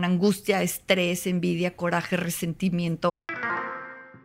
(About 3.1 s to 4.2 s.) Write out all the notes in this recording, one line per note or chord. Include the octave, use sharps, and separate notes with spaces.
E4
B3
A#3
F3
C4